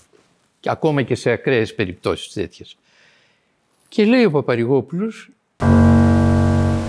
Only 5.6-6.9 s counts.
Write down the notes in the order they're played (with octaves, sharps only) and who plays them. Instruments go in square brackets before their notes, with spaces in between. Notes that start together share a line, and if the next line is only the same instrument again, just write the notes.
[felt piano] F#1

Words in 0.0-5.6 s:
Και ακόμα και σε ακραίες περιπτώσεις τέτοιες. Και λέει ο Παπαρηγόπουλος,